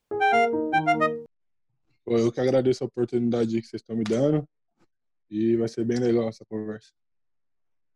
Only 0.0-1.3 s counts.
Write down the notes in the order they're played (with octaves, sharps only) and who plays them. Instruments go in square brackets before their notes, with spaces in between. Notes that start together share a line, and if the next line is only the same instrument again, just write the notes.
[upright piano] G#4
[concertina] G5
[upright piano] A#3 [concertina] F5
[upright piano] D#4
[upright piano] D#3 [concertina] G5
[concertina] F5
[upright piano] A#3
[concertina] D#5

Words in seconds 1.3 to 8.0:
Eu que agradeço a oportunidade que vocês estão me dando e vai ser bem legal essa conversa.